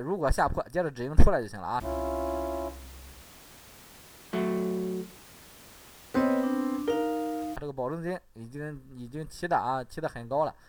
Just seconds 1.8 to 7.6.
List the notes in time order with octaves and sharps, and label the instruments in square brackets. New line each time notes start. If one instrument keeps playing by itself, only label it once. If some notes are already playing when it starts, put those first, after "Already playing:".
[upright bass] C2 [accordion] C#4 E4 F4
[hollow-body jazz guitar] F#3 A3
[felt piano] B3 C4 [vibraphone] B4 C#5 D#5
[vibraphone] D4
[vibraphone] D#4 F5 [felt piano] A#4